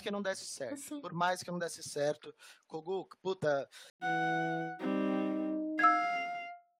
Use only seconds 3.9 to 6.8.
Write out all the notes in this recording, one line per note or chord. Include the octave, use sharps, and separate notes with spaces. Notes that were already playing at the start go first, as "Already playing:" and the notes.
E3 F#5
G3 C4 D#4
F5 E6 G#6